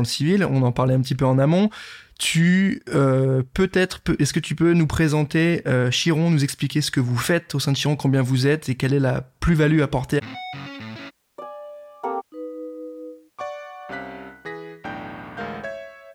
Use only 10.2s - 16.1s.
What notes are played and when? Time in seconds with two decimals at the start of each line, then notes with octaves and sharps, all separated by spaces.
10.22 A2 C4
10.34 F#5
10.54 F#2 C#3
10.66 C#4
10.80 A2
10.96 C#4 E4
11.38 D5 G#5
12.03 A#3 C4 G4 A4
12.32 D#4 B4
13.39 D5 F#5 C#6 D6
13.89 C2 C3 C#4 F5 F#6 B6
14.45 E3 G#4 A#6 B6
14.84 B1 E2 A2 D4 G5 G6
15.37 A1 D2 G#3 A#4 F5 G6
15.64 C#5 E5 G#6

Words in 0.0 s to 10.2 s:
civil, on en parlait un petit peu en amont. Tu euh, peut-être, est-ce que tu peux nous présenter euh, Chiron, nous expliquer ce que vous faites au sein de Chiron, combien vous êtes et quelle est la plus-value apportée